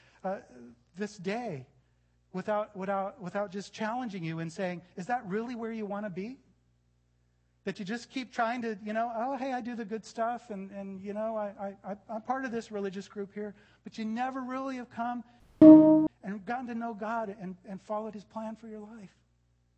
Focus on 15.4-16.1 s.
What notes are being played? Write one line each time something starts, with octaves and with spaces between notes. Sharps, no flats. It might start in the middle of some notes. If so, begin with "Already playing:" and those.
D#4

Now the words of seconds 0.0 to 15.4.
uh, this day without, without, without just challenging you and saying, is that really where you want to be? that you just keep trying to, you know, oh, hey, I do the good stuff, and, and you know, I, I, I'm part of this religious group here, but you never really have come